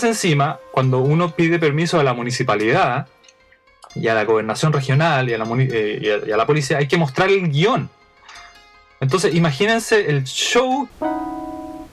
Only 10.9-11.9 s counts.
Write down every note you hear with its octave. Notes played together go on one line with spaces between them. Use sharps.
C#4 D#4 E4 D#5 F#5 B5